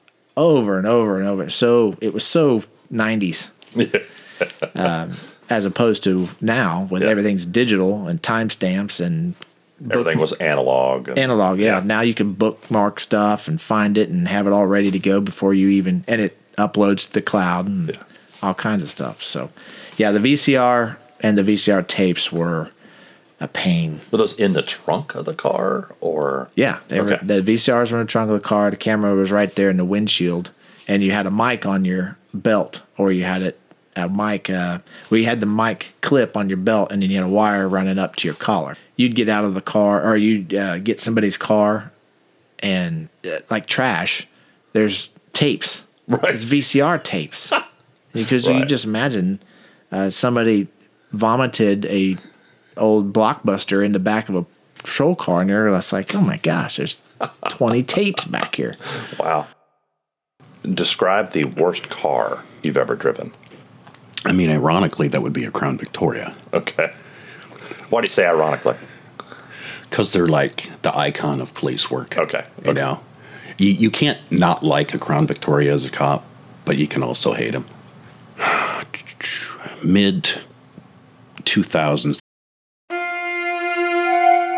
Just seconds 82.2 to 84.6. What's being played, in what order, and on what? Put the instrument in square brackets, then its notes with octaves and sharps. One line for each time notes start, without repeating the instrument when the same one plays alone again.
[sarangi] F4
[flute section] F5 F#5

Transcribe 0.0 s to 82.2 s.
over and over and over. So it was so 90s um, as opposed to now when Yeah. everything's digital and timestamps and Everything was analog. and- analog. Yeah. Now you can bookmark stuff and find it and have it all ready to go before you even, and it uploads to the cloud and all kinds of stuff. So, yeah, the VCR and the VCR tapes were a pain. Were those in the trunk of the car or? Yeah, they were, the VCRs were in the trunk of the car. The camera was right there in the windshield, and you had a mic on your belt, or you had it a mic. Uh, you had the mic clip on your belt, and then you had a wire running up to your collar. You'd get out of the car, or you'd uh, get somebody's car, and uh, like trash. There's tapes, Right. There's VCR tapes, because you just imagine uh, somebody vomited a old blockbuster in the back of a patrol car, and you're just like, oh my gosh, there's 20 tapes back here. Wow. Describe the worst car you've ever driven. I mean, ironically, that would be a Crown Victoria Okay. Why do you say ironically? because they're like the icon of police work. Okay. You know, you, you can't not like a Crown Victoria as a cop, but you can also hate him. Mid 2000s,